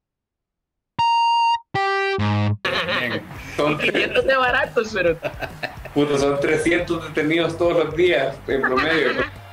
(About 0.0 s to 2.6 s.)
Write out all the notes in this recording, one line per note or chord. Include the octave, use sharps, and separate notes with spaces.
A#5
G4
G#2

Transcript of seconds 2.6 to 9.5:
Son 500 de baratos, pero. son 300 detenidos todos los días en promedio.